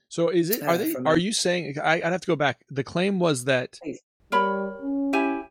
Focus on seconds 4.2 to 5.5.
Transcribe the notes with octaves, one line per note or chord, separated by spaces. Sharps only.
G3 A#4 C#5 B5
C#4
E4 G4 G#5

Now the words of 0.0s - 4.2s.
So is it? Are uh, they? Are you saying? I, would have to go back. The claim was that Please